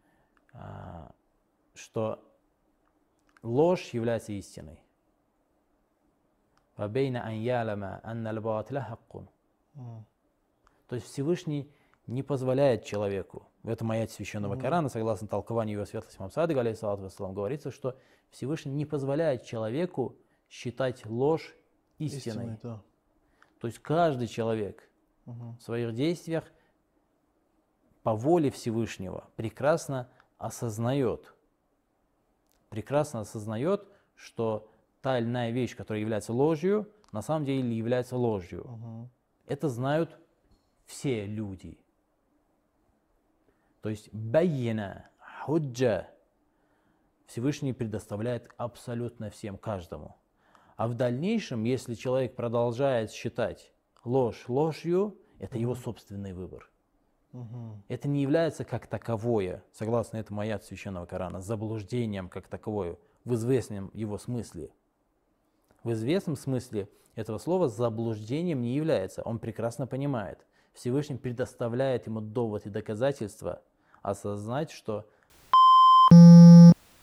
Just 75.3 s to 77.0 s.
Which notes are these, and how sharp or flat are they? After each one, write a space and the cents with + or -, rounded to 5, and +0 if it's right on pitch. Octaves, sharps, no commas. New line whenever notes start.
C6 -15
F3 -40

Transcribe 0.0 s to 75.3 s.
э, что ложь является истиной. وبين أن يعلم أن الباطل حق. То есть Всевышний не позволяет человеку, в этом аяте священного mm. Корана, согласно толкованию его светлости Мамсады, алейхиссалату говорится, что Всевышний не позволяет человеку считать ложь истиной. истиной да. То есть каждый человек mm-hmm. в своих действиях по воле Всевышнего прекрасно осознает, прекрасно осознает, что та или иная вещь, которая является ложью, на самом деле является ложью. Mm-hmm. Это знают все люди. То есть байина, худжа Всевышний предоставляет абсолютно всем, каждому. А в дальнейшем, если человек продолжает считать ложь ложью, это его собственный выбор. Угу. Это не является как таковое, согласно этому аят Священного Корана, заблуждением как таковое, в известном его смысле. В известном смысле этого слова заблуждением не является. Он прекрасно понимает. Всевышний предоставляет ему довод и доказательства осознать, что